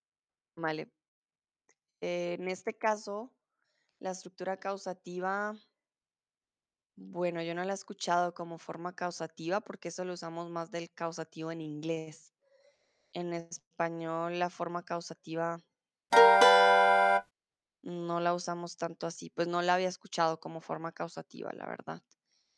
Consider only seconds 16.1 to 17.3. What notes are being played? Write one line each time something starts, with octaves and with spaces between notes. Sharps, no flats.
G3 A#4 F5 G5 A#5
B4 A5